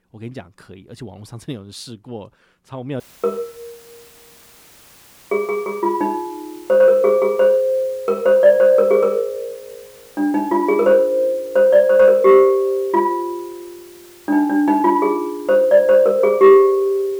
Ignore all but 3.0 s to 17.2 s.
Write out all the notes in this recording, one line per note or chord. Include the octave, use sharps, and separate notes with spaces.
A#4
G#4
G#4
G#4
F4
D#4
C5
C5
A#4
G#4
G#4
C5
A#4
C5
D5
C5
A#4
G#4
A#4
D4
D#4
F4
G#4
A#4
C5
C5
D5
C5
C5
A#4
G4
F4
D4
D#4
D4
D#4
F4
G#4
C5
D5
C5
A#4
G#4
G4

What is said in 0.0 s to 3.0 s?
我跟你讲，可以，而且网络上真的有人试过，超妙。